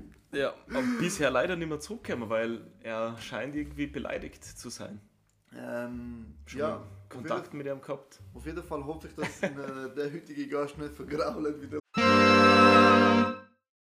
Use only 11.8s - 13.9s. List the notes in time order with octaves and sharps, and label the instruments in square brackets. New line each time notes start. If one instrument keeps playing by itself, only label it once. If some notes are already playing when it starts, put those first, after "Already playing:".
[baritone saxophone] G2 [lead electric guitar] A#3 [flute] C5 [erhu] E6